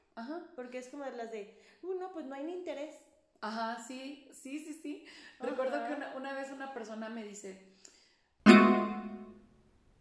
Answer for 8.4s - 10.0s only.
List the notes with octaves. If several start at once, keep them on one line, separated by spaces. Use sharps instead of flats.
G#3 A3 B3 F4 F#4